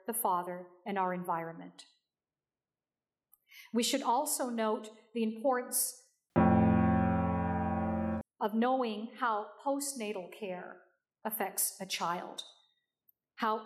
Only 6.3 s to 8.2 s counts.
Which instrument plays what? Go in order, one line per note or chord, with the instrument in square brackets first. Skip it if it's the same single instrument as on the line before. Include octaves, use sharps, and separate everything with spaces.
[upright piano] F2 A2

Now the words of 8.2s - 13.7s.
of knowing how postnatal care affects a child. How